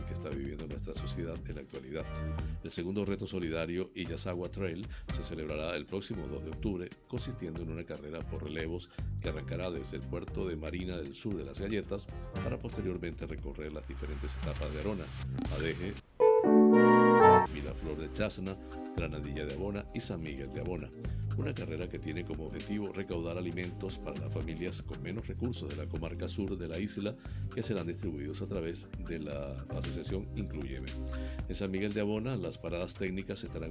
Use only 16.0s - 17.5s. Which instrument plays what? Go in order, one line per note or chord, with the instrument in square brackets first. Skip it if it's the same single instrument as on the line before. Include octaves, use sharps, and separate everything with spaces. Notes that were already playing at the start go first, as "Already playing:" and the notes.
[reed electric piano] A4 B4
A3 D4 F#4
[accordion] B2 A#4
[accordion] F#2 B2 A4 [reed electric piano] G5 A#5